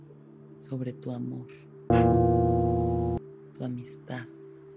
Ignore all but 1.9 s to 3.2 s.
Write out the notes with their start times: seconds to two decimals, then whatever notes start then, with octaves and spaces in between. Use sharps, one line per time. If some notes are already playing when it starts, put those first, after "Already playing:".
Already playing: E2 A#2
2.12 A#2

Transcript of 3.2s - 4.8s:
tu amistad,